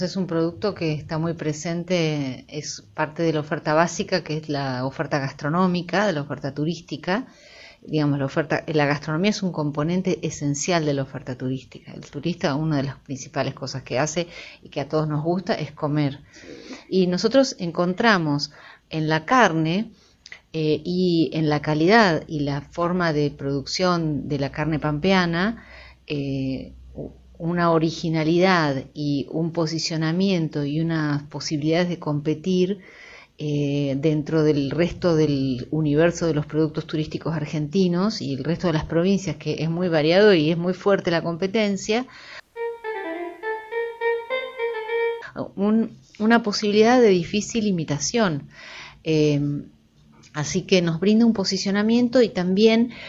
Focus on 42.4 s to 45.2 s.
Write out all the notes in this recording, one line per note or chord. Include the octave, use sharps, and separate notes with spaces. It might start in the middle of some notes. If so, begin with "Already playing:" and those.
A#4
A4
G4
E4
F4
A4
A#4
A#4
C5
A#4
A4
A#4